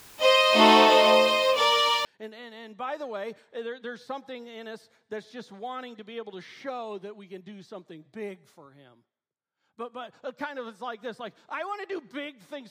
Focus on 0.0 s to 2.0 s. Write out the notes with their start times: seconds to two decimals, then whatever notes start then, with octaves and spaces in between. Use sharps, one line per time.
0.22 C5 D#5
0.55 A3 D#4 F#4 A4
0.89 C5 D#5
1.56 A#4 D5